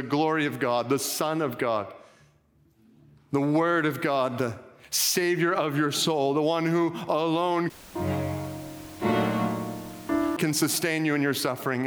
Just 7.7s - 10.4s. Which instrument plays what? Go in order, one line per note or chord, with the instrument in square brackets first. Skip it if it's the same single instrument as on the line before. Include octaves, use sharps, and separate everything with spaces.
[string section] F#2 C#3 F#3 [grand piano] D#4 F4
[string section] A#2 F#3 A3 D4 F#4 [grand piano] D#4 F4
[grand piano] D4 E4